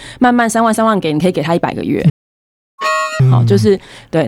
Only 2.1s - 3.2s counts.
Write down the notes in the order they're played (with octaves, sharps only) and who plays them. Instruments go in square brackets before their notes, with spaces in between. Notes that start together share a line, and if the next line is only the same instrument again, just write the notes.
[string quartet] D#5 E6 F6 [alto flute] C#6